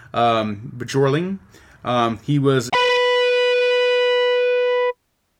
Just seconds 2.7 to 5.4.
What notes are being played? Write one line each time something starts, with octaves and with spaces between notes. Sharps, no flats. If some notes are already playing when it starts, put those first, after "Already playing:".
B4 B5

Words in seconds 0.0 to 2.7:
um, Bjoerling. Um, he was